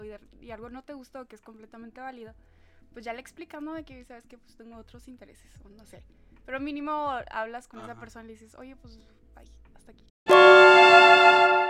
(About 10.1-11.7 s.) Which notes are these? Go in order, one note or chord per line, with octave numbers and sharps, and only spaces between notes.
F#4 D5 F5 A5 C#6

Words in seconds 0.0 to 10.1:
y, de- y algo no te gustó, que es completamente válido, pues ya le explicas, ¿no? De que sabes que pues tengo otros intereses, o no sé. Pero mínimo hablas con esa Ajá. persona y le dices, oye, pues, bye, hasta aquí.